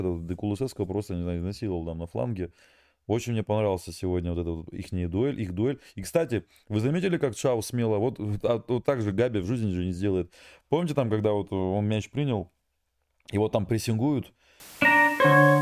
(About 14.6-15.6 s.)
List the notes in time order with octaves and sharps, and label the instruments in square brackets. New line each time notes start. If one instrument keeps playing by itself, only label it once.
[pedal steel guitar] D4 A#5
[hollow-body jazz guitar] D3 C5 [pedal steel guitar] C#5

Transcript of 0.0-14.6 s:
Декулусевского просто, не знаю, изнасиловал там на фланге. Очень мне понравился сегодня вот эта вот их дуэль, их дуэль. И, кстати, вы заметили, как Чао смело, вот, а, вот так же Габи в жизни же не сделает. Помните там, когда вот он мяч принял, его там прессингуют